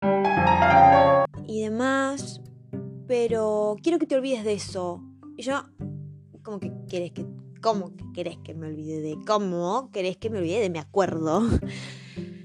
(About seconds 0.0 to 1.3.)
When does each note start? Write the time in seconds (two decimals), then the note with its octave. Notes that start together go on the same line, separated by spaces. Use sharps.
0.02 G3
0.25 G#5
0.37 F2
0.47 A#5
0.62 F5
0.70 C#3 G5
0.92 C#5